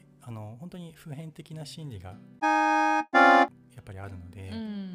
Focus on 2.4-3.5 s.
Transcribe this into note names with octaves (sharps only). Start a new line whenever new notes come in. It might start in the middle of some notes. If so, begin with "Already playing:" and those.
D#4 G#5
C4 C#4 F4 D5 F5